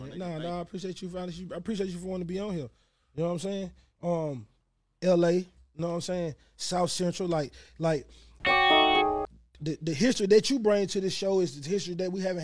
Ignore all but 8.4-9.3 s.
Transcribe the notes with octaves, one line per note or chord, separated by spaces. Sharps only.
F#4 C#5 G5 D6
A3 D#4
G#4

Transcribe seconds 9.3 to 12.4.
the, the history that you bring to this show is the history that we haven't